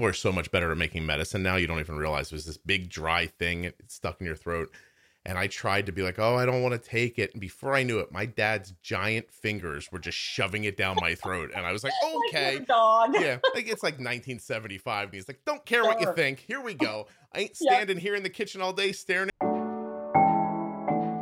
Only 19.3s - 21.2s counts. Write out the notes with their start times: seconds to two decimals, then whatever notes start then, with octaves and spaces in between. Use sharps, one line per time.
19.41 F#3 A3 D4 F#5 G#5
20.15 E3 G#3 C#4 E4 G5 A5
20.88 E3 A3 D4 F#5 G#5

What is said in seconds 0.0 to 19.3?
are so much better at making medicine now. You don't even realize it was this big dry thing stuck in your throat and I tried to be like, oh, I don't want to take it. And before I knew it, my dad's giant fingers were just shoving it down my throat. And I was like, okay. Like dog. yeah. Like it's like 1975. And he's like, don't care what you think. Here we go. I ain't standing yep. here in the kitchen all day staring